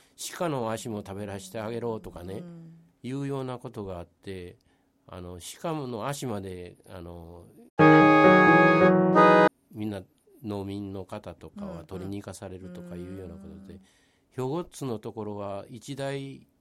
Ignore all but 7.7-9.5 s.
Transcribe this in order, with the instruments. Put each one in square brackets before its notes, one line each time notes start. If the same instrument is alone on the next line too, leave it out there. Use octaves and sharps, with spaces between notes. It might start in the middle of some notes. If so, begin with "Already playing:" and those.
[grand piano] D#3 [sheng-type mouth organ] G#4 C#5 G#5
[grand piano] D#3
F#3
E3
F#3
[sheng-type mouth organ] D#4 G#4 B4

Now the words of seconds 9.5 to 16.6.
みんな農民の方とかは取りに行かされるとかいうようなことで、兵庫津のところは一大